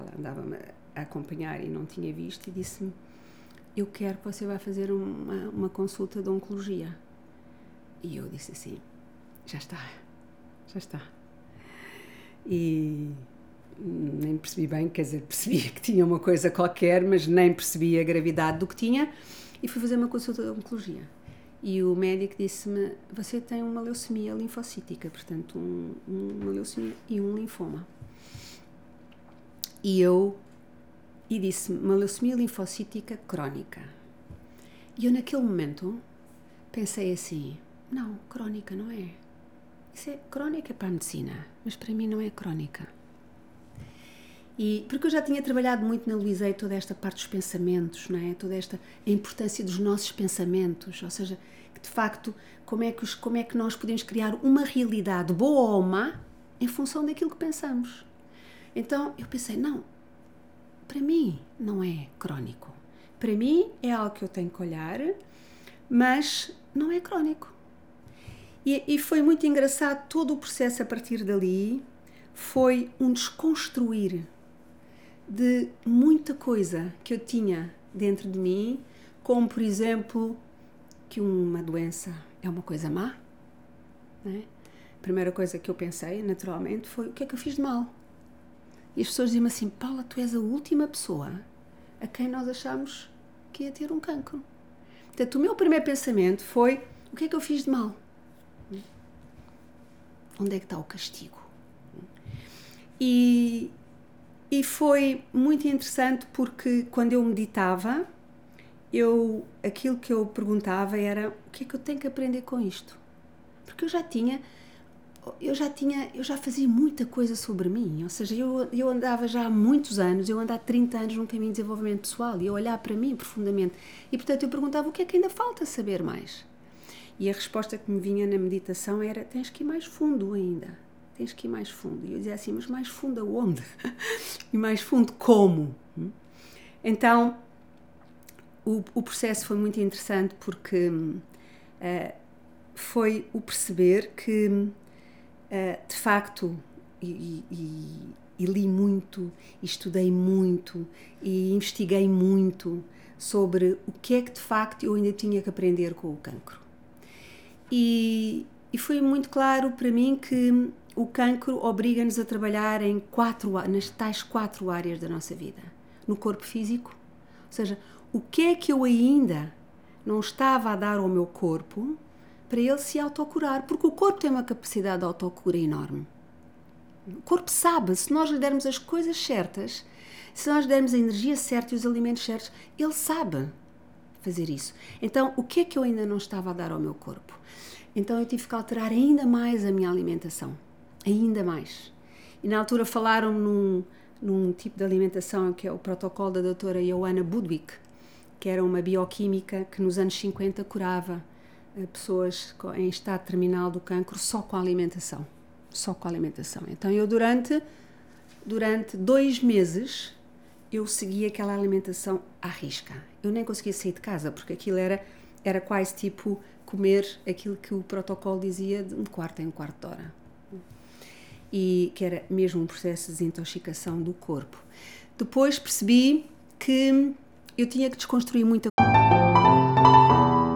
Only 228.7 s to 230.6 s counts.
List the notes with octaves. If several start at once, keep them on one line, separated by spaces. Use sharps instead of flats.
A1 G5
A5
F3 G5
B5
C3 A5
C3 A5
B5
A5
E2 B5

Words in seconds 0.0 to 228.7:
ela andava-me a acompanhar e não tinha visto, e disse-me: Eu quero que você vá fazer uma, uma consulta de oncologia. E eu disse assim: Já está, já está. E nem percebi bem, quer dizer, percebi que tinha uma coisa qualquer, mas nem percebi a gravidade do que tinha, e fui fazer uma consulta de oncologia. E o médico disse-me: Você tem uma leucemia linfocítica, portanto, um, uma leucemia e um linfoma. E eu. E disse-me: Uma leucemia linfocítica crónica. E eu, naquele momento, pensei assim: Não, crónica não é. Isso é crónica para a medicina, mas para mim não é crónica. E porque eu já tinha trabalhado muito na Luísa toda esta parte dos pensamentos, não é? Toda esta importância dos nossos pensamentos, ou seja, de facto, como é que os, como é que nós podemos criar uma realidade boa ou má em função daquilo que pensamos. Então, eu pensei, não, para mim não é crónico. Para mim é algo que eu tenho que olhar, mas não é crónico. E, e foi muito engraçado todo o processo a partir dali. Foi um desconstruir de muita coisa que eu tinha dentro de mim, como por exemplo que uma doença é uma coisa má. É? primeira coisa que eu pensei, naturalmente, foi o que é que eu fiz de mal? E as pessoas diziam assim: Paula, tu és a última pessoa a quem nós achamos que ia ter um cancro. Portanto, o meu primeiro pensamento foi: o que é que eu fiz de mal? Onde é que está o castigo? E, e foi muito interessante porque quando eu meditava, eu, aquilo que eu perguntava era o que é que eu tenho que aprender com isto? Porque eu já tinha eu já tinha, eu já fazia muita coisa sobre mim, ou seja, eu, eu andava já há muitos anos, eu ando há 30 anos num caminho de desenvolvimento pessoal e eu olhar para mim profundamente e portanto eu perguntava o que é que ainda falta saber mais. E a resposta que me vinha na meditação era tens que ir mais fundo ainda, tens que ir mais fundo. E eu dizia assim, mas mais fundo aonde? e mais fundo como? Então, o, o processo foi muito interessante porque uh, foi o perceber que, uh, de facto, e, e, e, li muito, e estudei muito, e investiguei muito sobre o que é que de facto eu ainda tinha que aprender com o cancro. E, e foi muito claro para mim que o cancro obriga-nos a trabalhar em quatro, nas tais quatro áreas da nossa vida: no corpo físico, ou seja, o que é que eu ainda não estava a dar ao meu corpo para ele se autocurar, porque o corpo tem uma capacidade de autocura enorme. O corpo sabe, se nós lhe dermos as coisas certas, se nós lhe dermos a energia certa e os alimentos certos, ele sabe fazer isso. Então, o que é que eu ainda não estava a dar ao meu corpo? Então, eu tive que alterar ainda mais a minha alimentação. Ainda mais. E na altura falaram num, num tipo de alimentação que é o protocolo da doutora Joanna Budwig, que era uma bioquímica que nos anos 50 curava eh, pessoas em estado terminal do cancro só com a alimentação. Só com a alimentação. Então eu durante, durante dois meses eu seguia aquela alimentação à risca. Eu nem conseguia sair de casa porque aquilo era, era quase tipo comer aquilo que o protocolo dizia de um quarto em um quarto de hora. E que era mesmo um processo de desintoxicação do corpo. Depois percebi que eu tinha que desconstruir muita